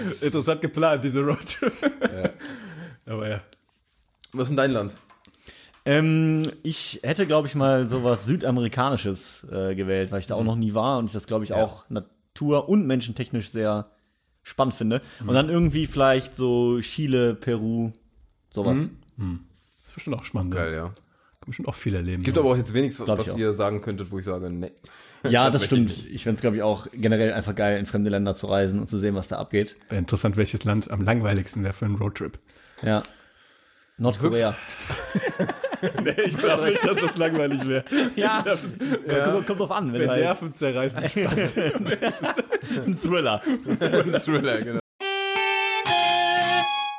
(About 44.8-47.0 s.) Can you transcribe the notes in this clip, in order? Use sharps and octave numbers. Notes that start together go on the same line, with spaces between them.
G4
A4
C2 F4 G#5
G#5 C#6